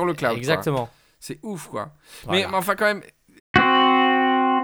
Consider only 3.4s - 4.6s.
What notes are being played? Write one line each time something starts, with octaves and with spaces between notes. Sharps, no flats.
C4 F#4